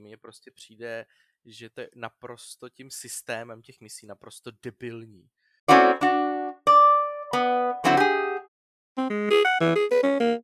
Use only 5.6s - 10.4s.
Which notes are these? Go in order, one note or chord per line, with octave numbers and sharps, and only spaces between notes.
A3 C4 C#4 E4 F#4 D5
D4 F#4
D5
B3
D3 F#3 C4 E4 F#4
G4 G#4
C4
G#3
G#4
F#5
E3
G#4
B4
C#4
A#3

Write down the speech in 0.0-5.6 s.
je prostě přijde, že to je naprosto tím systémem těch misí naprosto debilní.